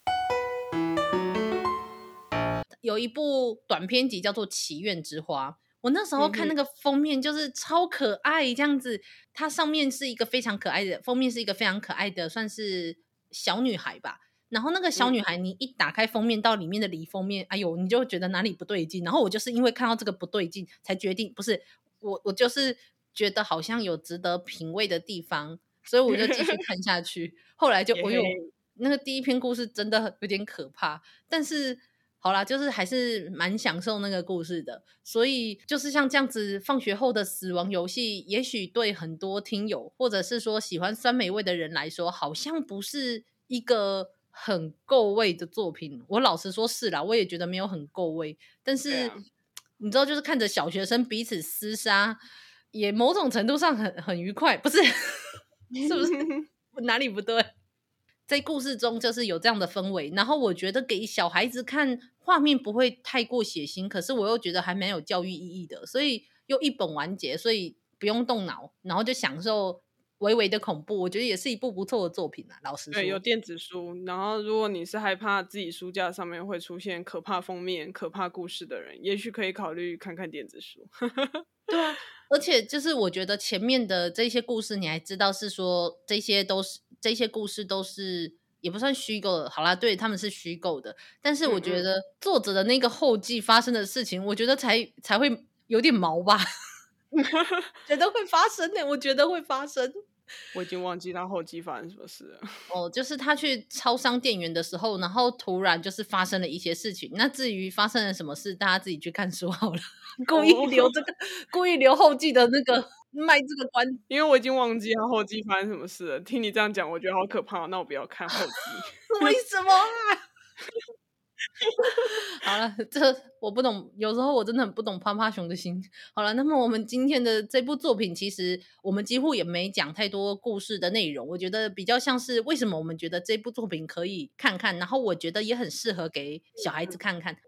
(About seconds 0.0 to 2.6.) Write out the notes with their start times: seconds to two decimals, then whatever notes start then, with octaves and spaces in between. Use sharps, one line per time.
0.07 F#5
0.30 B4
0.72 E3
0.97 D5
1.13 F#3
1.35 A3
1.52 F#4
1.65 C6
2.32 A#1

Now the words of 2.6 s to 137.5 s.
有一部短篇集叫做《祈愿之花》，我那时候看那个封面就是超可爱，这样子，它上面是一个非常可爱的封面，是一个非常可爱的，算是。小女孩吧，然后那个小女孩，你一打开封面到里面的里封面，嗯、哎呦，你就觉得哪里不对劲。然后我就是因为看到这个不对劲，才决定不是我，我就是觉得好像有值得品味的地方，所以我就继续看下去。后来就我有那个第一篇故事真的有点可怕，但是。好啦，就是还是蛮享受那个故事的，所以就是像这样子，放学后的死亡游戏，也许对很多听友或者是说喜欢酸梅味的人来说，好像不是一个很够味的作品。我老实说，是啦，我也觉得没有很够味。但是你知道，就是看着小学生彼此厮杀，也某种程度上很很愉快，不是？是不是？哪里不对？在故事中就是有这样的氛围，然后我觉得给小孩子看画面不会太过血腥，可是我又觉得还蛮有教育意义的，所以又一本完结，所以不用动脑，然后就享受微微的恐怖，我觉得也是一部不错的作品啊。老实说，对，有电子书，然后如果你是害怕自己书架上面会出现可怕封面、可怕故事的人，也许可以考虑看看电子书。对啊，而且就是我觉得前面的这些故事，你还知道是说这些都是。这些故事都是也不算虚构的，好啦，对，他们是虚构的，但是我觉得作者的那个后记发生的事情，我觉得才才会有点毛吧，觉得会发生呢、欸，我觉得会发生。我已经忘记他后记发生什么事了。哦，就是他去超商店员的时候，然后突然就是发生了一些事情。那至于发生了什么事，大家自己去看书好了。故意留这个，故意留后记的那个。卖这个关，因为我已经忘记他后记发生什么事了。听你这样讲，我觉得好可怕。那我不要看后记。为什么啊？好了，这我不懂。有时候我真的很不懂趴趴熊的心。好了，那么我们今天的这部作品，其实我们几乎也没讲太多故事的内容。我觉得比较像是为什么我们觉得这部作品可以看看，然后我觉得也很适合给小孩子看看。